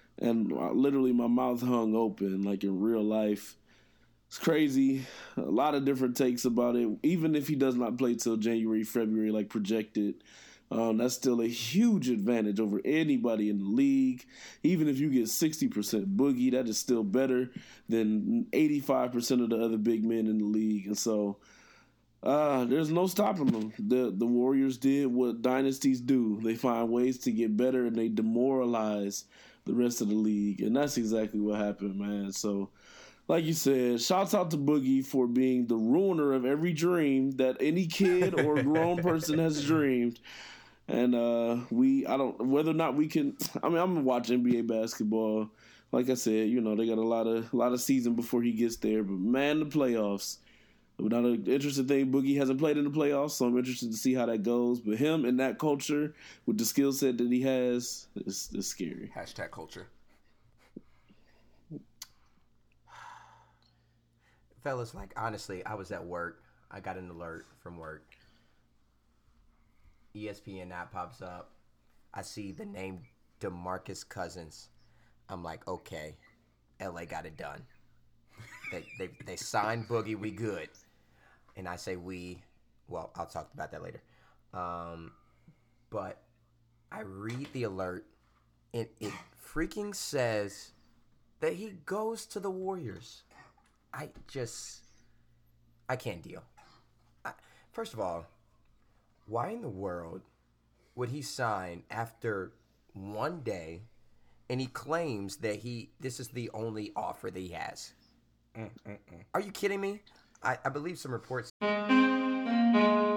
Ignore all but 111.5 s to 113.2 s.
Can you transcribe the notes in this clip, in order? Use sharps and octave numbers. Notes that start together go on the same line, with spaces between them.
G#3
C4
A#3
G#3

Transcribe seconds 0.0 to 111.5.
and literally my mouth hung open like in real life. It's crazy. A lot of different takes about it. Even if he does not play till January, February, like projected, um, that's still a huge advantage over anybody in the league. Even if you get 60% boogie, that is still better than 85% of the other big men in the league. And so uh, there's no stopping them. The the Warriors did what dynasties do. They find ways to get better and they demoralize the rest of the league. And that's exactly what happened, man. So, like you said, shouts out to Boogie for being the ruiner of every dream that any kid or grown person has dreamed. And uh, we, I don't, whether or not we can, I mean, I'm gonna watch NBA basketball. Like I said, you know, they got a lot of, a lot of season before he gets there. But man, the playoffs Another interesting thing, Boogie hasn't played in the playoffs, so I'm interested to see how that goes. But him in that culture, with the skill set that he has, is, is scary. Hashtag culture. Fellas, like honestly, I was at work. I got an alert from work. ESPN app pops up. I see the name DeMarcus Cousins. I'm like, okay, LA got it done. They they they signed Boogie. We good and I say we. Well, I'll talk about that later. Um, but I read the alert, and it freaking says that he goes to the Warriors. I just, I can't deal. I, first of all, why in the world would he sign after one day, and he claims that he this is the only offer that he has? Mm-mm-mm. Are you kidding me? I, I believe some reports